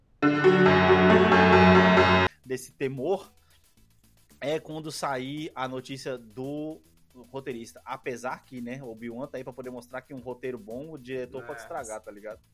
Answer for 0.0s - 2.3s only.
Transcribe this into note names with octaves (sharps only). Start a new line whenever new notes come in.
D3
F#3
F#2
F#3
A3
F#2
F#2
F#2
F#2